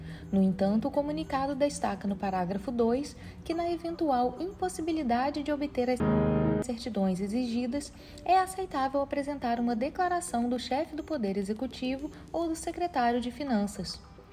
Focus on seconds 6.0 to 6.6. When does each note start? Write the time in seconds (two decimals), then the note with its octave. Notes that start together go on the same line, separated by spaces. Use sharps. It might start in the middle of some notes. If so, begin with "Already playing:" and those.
Already playing: F1 D#2 D#3 G#3 D#4
6.45 G#3 D#4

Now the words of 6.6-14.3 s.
certidões exigidas, é aceitável apresentar uma declaração do chefe do Poder Executivo ou do secretário de Finanças.